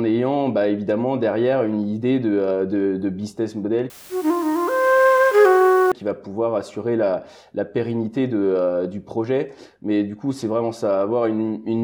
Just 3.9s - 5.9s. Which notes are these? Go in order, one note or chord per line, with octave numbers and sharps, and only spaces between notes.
F#4
D#4
F4
D#4
F4
C5
G#4
F#4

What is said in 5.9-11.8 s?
qui va pouvoir assurer la, la pérennité de, du projet. Mais du coup, c'est vraiment ça, avoir une, une